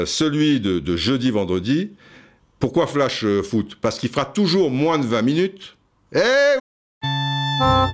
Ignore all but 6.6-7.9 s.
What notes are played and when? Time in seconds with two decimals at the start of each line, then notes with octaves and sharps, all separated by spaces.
7.03 C#3 A5
7.60 B1 F#2 C4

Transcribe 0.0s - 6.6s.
celui de, jeudi-vendredi, pourquoi Flash Foot? Parce qu'il fera toujours moins de 20 minutes. Eh